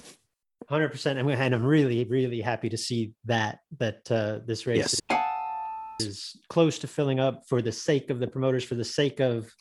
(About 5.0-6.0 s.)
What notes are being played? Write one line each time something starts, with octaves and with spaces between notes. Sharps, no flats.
F5 F#5 G#5 A5 D#6 E6